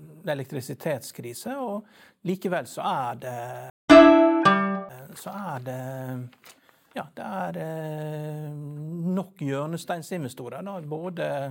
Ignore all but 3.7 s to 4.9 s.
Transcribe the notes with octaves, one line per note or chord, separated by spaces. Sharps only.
D4 E4 E5
G3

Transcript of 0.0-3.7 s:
elektrisitetskrise, og likevel så er det,